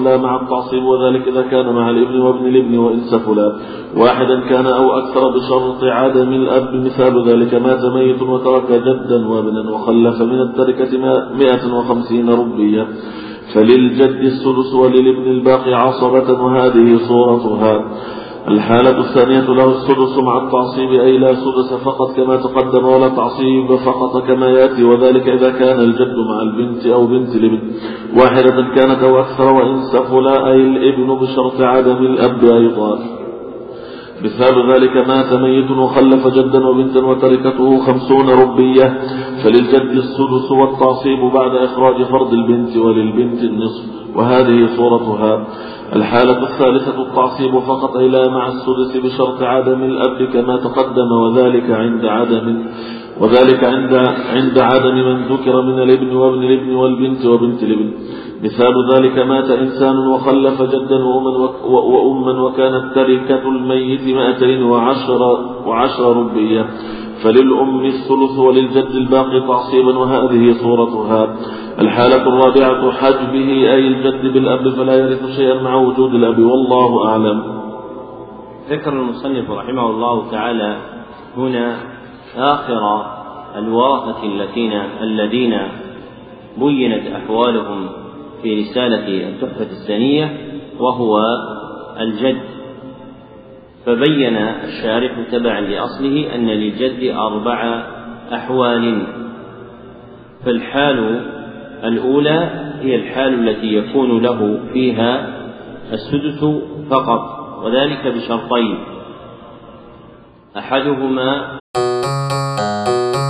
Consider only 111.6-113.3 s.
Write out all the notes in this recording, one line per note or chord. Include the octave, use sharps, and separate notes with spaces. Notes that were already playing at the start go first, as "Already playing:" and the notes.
B2
C#3
C#3
G#2
B2
C#3